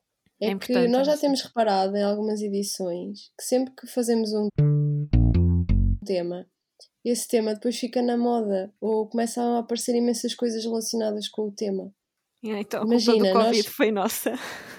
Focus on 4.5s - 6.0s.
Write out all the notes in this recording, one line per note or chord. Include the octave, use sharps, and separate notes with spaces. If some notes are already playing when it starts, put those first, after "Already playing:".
D3
A#1
F2
F#1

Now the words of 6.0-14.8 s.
tema, esse tema depois fica na moda ou começam a aparecer imensas coisas relacionadas com o tema. Yeah, então a Imagina, culpa do nós- Covid foi nossa.